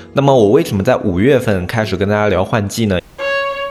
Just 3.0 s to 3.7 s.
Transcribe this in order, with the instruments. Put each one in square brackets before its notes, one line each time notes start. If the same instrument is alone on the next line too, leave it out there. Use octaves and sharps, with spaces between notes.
[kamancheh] C#5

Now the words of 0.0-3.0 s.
那么我为什么在五月份开始跟大家聊换季呢？